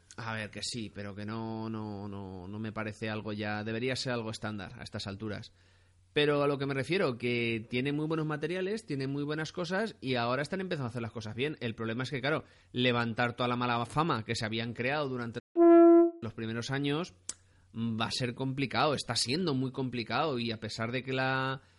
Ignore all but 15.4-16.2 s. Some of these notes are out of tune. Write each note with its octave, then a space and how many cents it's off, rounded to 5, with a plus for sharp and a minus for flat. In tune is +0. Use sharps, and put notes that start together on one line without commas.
E4 +45